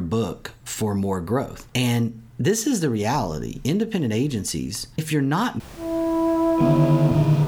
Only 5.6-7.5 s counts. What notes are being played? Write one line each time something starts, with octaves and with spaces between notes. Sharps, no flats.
E4
D3 D#3 B3
A#2 D3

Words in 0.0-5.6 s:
book for more growth. And this is the reality. Independent agencies, if you're not